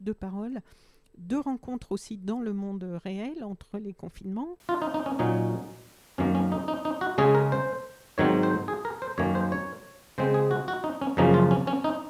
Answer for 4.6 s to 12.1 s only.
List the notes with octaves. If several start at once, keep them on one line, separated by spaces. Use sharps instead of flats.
F4
D#4
D#4
C#4
A#2 F#3 C#4 D#4
F#2 D#3 A#3 C#4
C#4
D#4
D#4
D#4
F#4
C#3 G#3 C#4 G#4
A#4
C5
G#2 D#3 F#3 C4 C#5
C5
G#4
A#4
C5
F#2 D#3 A#3 C#4 C#5
C5
C#5
C#3 G#3 C4 C5
G#4
F#4
F#4
D#4
C#4
F#2 C#3 F3 A#3 C#4 D#4
F4
C#4
C#4
D#4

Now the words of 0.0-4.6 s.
de parole de rencontres aussi dans le monde réel entre les confinements.